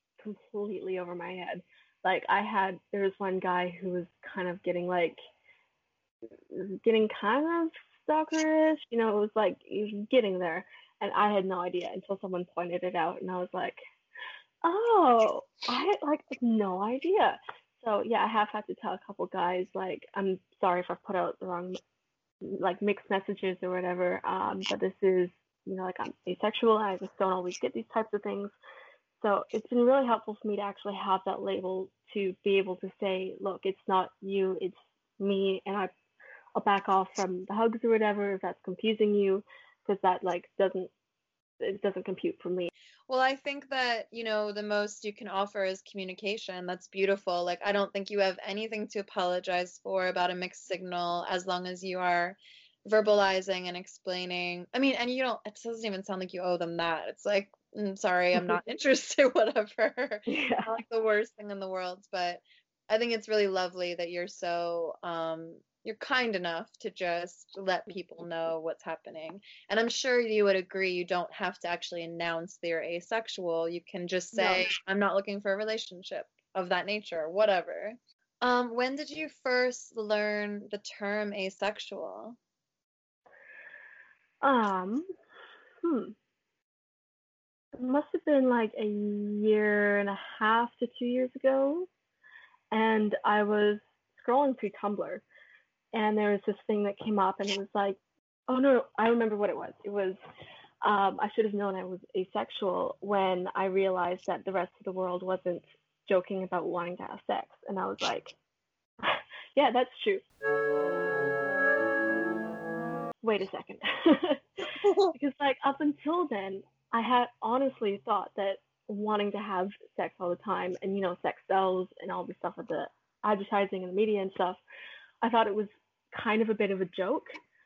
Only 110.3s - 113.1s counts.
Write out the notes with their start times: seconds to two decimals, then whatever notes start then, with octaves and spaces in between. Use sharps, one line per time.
110.43 D3 A4 C#5
110.60 D3
110.76 F3
110.92 C#4
111.09 C#3
111.25 C#3
111.41 G3
111.58 C#4
111.64 D5
111.74 A2 A4 C#5
111.90 A2
112.07 F3
112.23 A3
112.39 E3
112.56 E3
112.73 A#3
112.89 C#4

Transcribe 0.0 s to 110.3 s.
completely over my head like i had there was one guy who was kind of getting like getting kind of stalkerish you know it was like he was getting there and i had no idea until someone pointed it out and i was like oh i had like no idea so yeah, I have had to tell a couple guys like I'm sorry if I put out the wrong like mixed messages or whatever. Um, but this is you know like I'm asexual I just don't always get these types of things. So it's been really helpful for me to actually have that label to be able to say, look, it's not you, it's me, and I, I'll back off from the hugs or whatever if that's confusing you, because that like doesn't it doesn't compute for me. Well, I think that, you know, the most you can offer is communication. That's beautiful. Like, I don't think you have anything to apologize for about a mixed signal as long as you are verbalizing and explaining. I mean, and you don't, it doesn't even sound like you owe them that. It's like, mm, sorry, I'm not interested, whatever. Yeah. Not like the worst thing in the world. But I think it's really lovely that you're so, um, you're kind enough to just let people know what's happening. And I'm sure you would agree you don't have to actually announce that you're asexual. You can just say, no. I'm not looking for a relationship of that nature, whatever. Um, when did you first learn the term asexual? Um, hmm. It must have been like a year and a half to two years ago. And I was scrolling through Tumblr and there was this thing that came up and it was like, oh no, I remember what it was. It was, um, I should have known I was asexual when I realized that the rest of the world wasn't joking about wanting to have sex. And I was like, yeah, that's true.